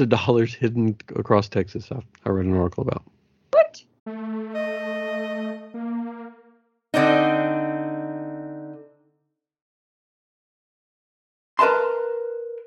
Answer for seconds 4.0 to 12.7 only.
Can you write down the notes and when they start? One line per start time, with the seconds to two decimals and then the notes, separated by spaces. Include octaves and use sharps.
4.06 A3
4.55 D#5
5.74 A#3
6.94 D3 C4 D4 D#4
11.59 A#4 B4 D#5 A5 C6